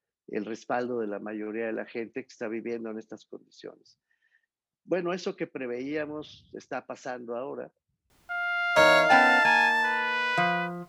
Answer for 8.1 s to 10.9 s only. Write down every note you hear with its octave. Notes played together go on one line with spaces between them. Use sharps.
F5
E2 D#4 A#4 C#5
B3 C#4 G5 A5
A#3 G#5
B4
F3